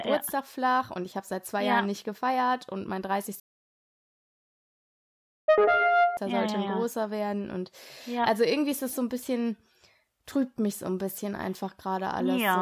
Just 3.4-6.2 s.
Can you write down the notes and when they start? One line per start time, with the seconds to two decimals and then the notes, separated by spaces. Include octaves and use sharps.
5.48 D#5
5.58 G#4
5.67 F5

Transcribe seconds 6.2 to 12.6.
Ja, sollte ja, ein ja. großer werden und Ja. also irgendwie ist es so ein bisschen, trübt mich so ein bisschen einfach gerade alles Ja.